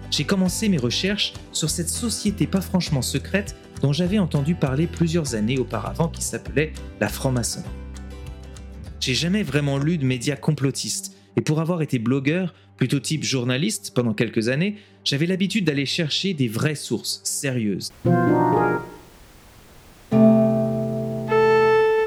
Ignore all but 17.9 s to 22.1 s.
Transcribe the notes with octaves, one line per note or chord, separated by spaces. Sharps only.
B2 E3 F3 F4 C5
D4 D#4 F#4
G#4 A#4
E2 C3 A3
A4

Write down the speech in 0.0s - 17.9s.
j'ai commencé mes recherches sur cette société pas franchement secrète dont j'avais entendu parler plusieurs années auparavant qui s'appelait la franc-maçonnerie. J'ai jamais vraiment lu de médias complotistes, et pour avoir été blogueur, plutôt type journaliste pendant quelques années, j'avais l'habitude d'aller chercher des vraies sources sérieuses